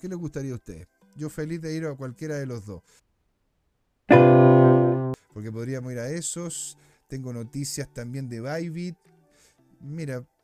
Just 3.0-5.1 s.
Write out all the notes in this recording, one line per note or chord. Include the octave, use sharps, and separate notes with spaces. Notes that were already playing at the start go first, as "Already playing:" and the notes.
C3 D4 F4 B4